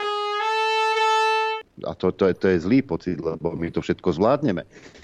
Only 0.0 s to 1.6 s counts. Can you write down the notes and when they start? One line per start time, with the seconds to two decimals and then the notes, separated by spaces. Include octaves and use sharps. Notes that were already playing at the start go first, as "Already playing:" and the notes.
Already playing: G#4
0.40 A4
0.95 A4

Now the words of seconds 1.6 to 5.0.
a to, to, je, to je zlý pocit, lebo my to všetko zvládneme.